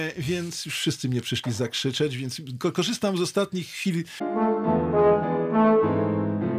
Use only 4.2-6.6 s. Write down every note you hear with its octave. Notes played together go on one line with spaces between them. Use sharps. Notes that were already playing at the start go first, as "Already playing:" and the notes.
Already playing: G#3 D4 F4
A3
E2 D3 F3 A3 B3
G#3
E3 B3 D4 G#4 D5
A3
G#2 E3 G#3 C4
C3 F3 A3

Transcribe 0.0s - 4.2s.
więc już wszyscy mnie przyszli zakrzyczeć, więc korzystam z ostatnich chwil,